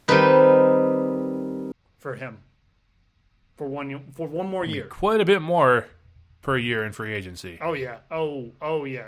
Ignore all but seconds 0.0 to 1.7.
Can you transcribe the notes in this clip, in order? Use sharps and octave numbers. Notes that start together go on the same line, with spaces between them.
D#3 G3 C4 D#4 B4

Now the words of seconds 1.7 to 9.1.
for him for one for one more year. quite a bit more per year in free agency. Oh yeah. Oh oh yeah.